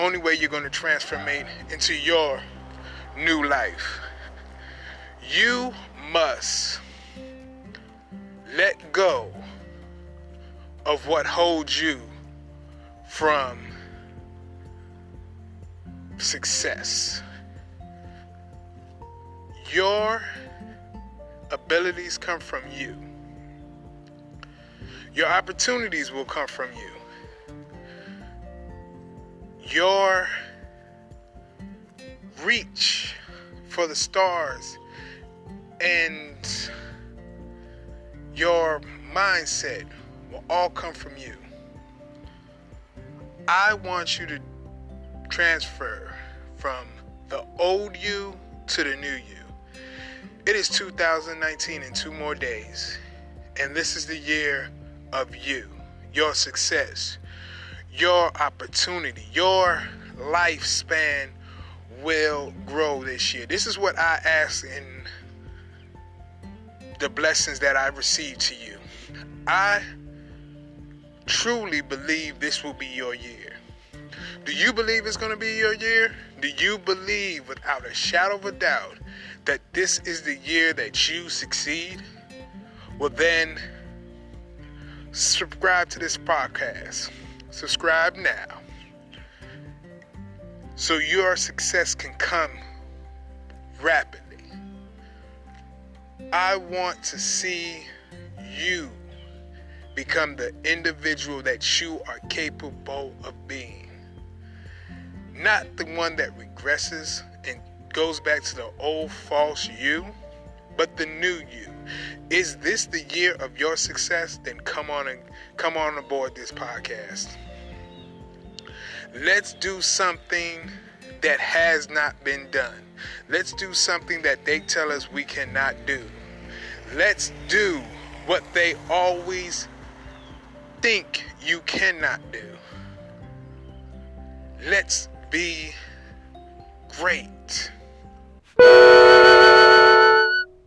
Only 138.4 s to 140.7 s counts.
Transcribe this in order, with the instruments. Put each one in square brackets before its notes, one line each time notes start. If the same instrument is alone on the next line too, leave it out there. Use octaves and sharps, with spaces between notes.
[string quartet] F#4 D#5 E5 [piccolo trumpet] A4 [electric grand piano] B4 [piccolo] F#6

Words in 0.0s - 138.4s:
only way you're going to transformate into your new life. You must let go of what holds you from success. Your abilities come from you. Your opportunities will come from you. Your reach for the stars and your mindset will all come from you. I want you to transfer from the old you to the new you. It is 2019 in two more days, and this is the year of you, your success, your opportunity, your lifespan will grow this year. This is what I ask in the blessings that I receive to you. I truly believe this will be your year. Do you believe it's going to be your year? Do you believe without a shadow of a doubt that this is the year that you succeed? Well, then subscribe to this podcast. Subscribe now so your success can come rapidly. I want to see you become the individual that you are capable of being. Not the one that regresses and goes back to the old false you, but the new you. Is this the year of your success? Then come on and come on aboard this podcast. Let's do something that has not been done. Let's do something that they tell us we cannot do. Let's do what they always think you cannot do. Let's be great.